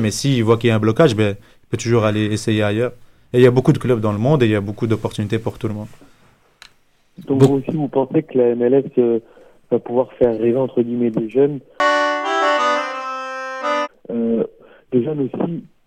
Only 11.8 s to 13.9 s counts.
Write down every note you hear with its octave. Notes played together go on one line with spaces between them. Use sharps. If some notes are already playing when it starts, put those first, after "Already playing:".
Already playing: D4 F#4
E4 G4
D4 F#4
B3 D4
C4
C4
B3 D4